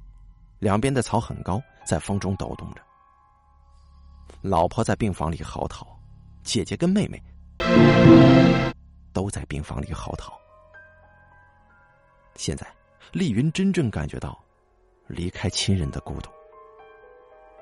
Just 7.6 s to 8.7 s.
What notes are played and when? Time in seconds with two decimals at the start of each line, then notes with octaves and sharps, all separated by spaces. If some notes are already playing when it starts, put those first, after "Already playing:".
Already playing: F3 A#3 F4 C5 E5
7.76 A#2 D3
8.04 C3 E3